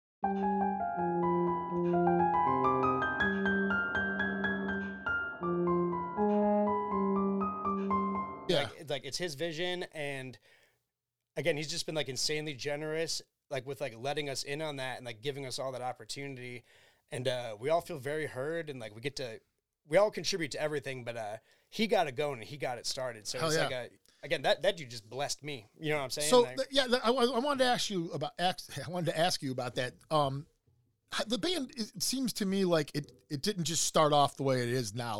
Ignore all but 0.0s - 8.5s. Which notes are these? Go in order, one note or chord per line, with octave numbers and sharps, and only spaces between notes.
G3 G5
G#5
G5
F5
F3 G#5
B5
B5
F3
F5
G5
G#5
B5
C3 C6
D6
D#6
G6
G3 G#6
G6
F6
G3 G6
G#6
G#6
G6
F6
F3 D6
C6
B5
G#3 G#5
G#5
B5
G3 C6
D6
D#6
G3 D6
C6
C6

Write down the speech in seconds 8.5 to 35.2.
Like, it's like it's his vision, and again, he's just been like insanely generous, like with like letting us in on that and like giving us all that opportunity, and uh, we all feel very heard, and like we get to, we all contribute to everything, but uh, he got it going and he got it started. So Hell it's yeah. like a, again, that that dude just blessed me. You know what I'm saying? So Like- th- yeah, th- I, I wanted to ask you about. ask- I wanted to ask you about that. Um, the band. It seems to me like it. It didn't just start off the way it is now.